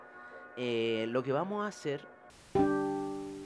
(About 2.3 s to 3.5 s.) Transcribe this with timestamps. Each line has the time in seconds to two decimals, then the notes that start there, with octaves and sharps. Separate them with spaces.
2.55 D4 G4